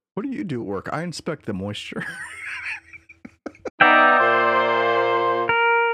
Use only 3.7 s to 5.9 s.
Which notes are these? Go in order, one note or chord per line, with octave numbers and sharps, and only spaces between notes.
B3 D#4 D5 E5 G5
A#2 C5
A#4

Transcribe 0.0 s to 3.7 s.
what do you do at work? I inspect the moisture.